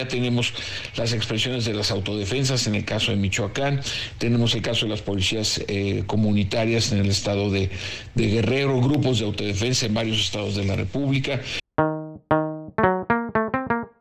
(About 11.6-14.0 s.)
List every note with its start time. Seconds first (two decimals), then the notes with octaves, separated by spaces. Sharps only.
11.78 D#3
12.31 D#3
12.78 A3
12.83 F#3
13.10 A#3
13.35 A3
13.54 C4
13.70 A#3